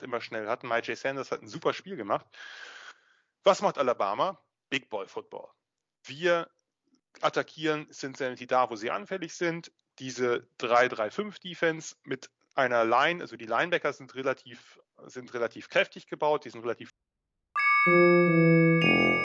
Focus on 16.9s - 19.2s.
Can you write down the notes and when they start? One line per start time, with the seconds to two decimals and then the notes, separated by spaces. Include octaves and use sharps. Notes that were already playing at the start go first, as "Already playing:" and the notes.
17.56 D6 G#6 C#7
17.86 F3
18.27 E3
18.82 F1 C#7 D#7 F7